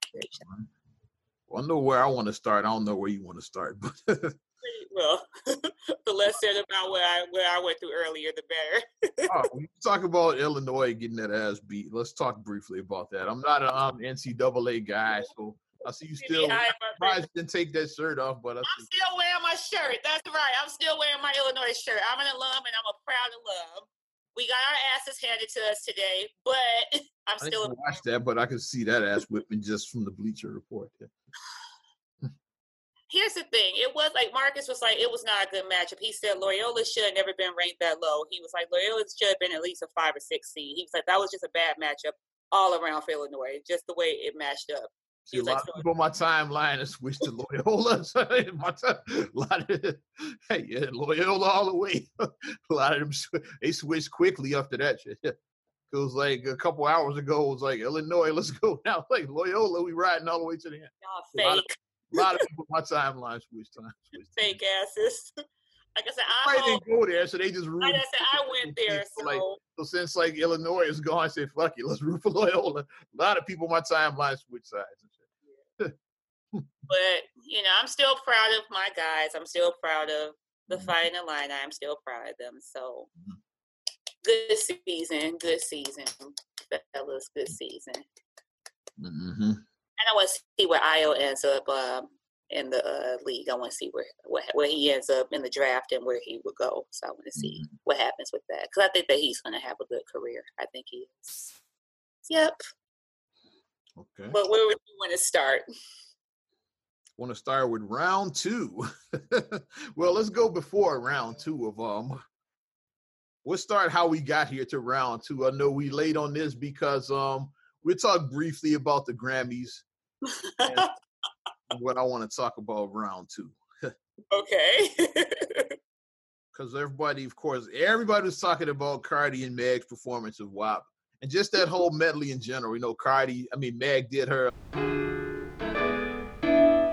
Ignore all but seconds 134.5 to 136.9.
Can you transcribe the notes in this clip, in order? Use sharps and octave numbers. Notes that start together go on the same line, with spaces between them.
D3 F3 F#4 G#4
F#2 A3 E4
G#3 B3 D4 G#4 A4 D5
B3 D4 E4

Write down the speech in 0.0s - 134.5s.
Good job. Well, I know where I want to start. I don't know where you want to start, but Well, the less said about where I where I went through earlier, the better. oh, we talk about Illinois getting that ass beat. Let's talk briefly about that. I'm not an um, NCAA guy, so I see you still. I am- Surprised you didn't take that shirt off, but I I'm see, still wearing my shirt. That's right. I'm still wearing my Illinois shirt. I'm an alum and I'm a proud alum. We got our asses handed to us today, but I'm I still watch that, but I could see that ass whipping just from the Bleacher Report. Yeah. Here's the thing. It was like Marcus was like, it was not a good matchup. He said Loyola should have never been ranked that low. He was like, Loyola should have been at least a five or six seed. He was like, that was just a bad matchup all around for Illinois, just the way it matched up. See, a He's like, lot of people on my timeline have switched to Loyola. My time, a lot of, hey, yeah, Loyola all the way. a lot of them they switched quickly after that shit. It was like a couple hours ago. It was like Illinois, let's go now. Like Loyola, we riding all the way to the end. Y'all lot fake, A lot of people, my timeline switched time. Switched time. fake asses. Like I said, I didn't go there, so they just. Like I said, I went there, so. Like, so since like Illinois is gone, I said, "Fuck it, let's root for Loyola." A lot of people, my timeline switch sides and shit. but you know, I'm still proud of my guys. I'm still proud of the Mhm. fighting Illini. I'm still proud of them. So Mhm. good season, good season, fellas, good season. Mm-hmm. I want to see where Ayo ends up um, in the uh, league. I want to see where, where where he ends up in the draft and where he would go. So I want to see what happens with that because I think that he's going to have a good career. I think he is. Yep. Okay. But where would you want to start? want to start with round two. well, let's go before round two of um. We'll start how we got here to round two. I know we late on this because um we'll talk briefly about the Grammys what I want to talk about round two. okay. Because everybody, of course, everybody was talking about Cardi and Meg's performance of WAP. And just that whole medley in general, you know, Cardi, I mean, Meg did her